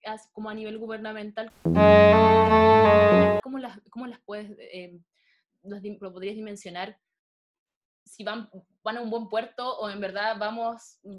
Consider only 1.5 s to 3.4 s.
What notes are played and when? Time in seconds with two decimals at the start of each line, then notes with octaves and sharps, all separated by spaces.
1.65 E2
1.76 F#2 G#3
2.12 A3
2.48 E2 A3
2.61 F#2
2.73 G#2
2.85 F#2 G#3
3.12 F#2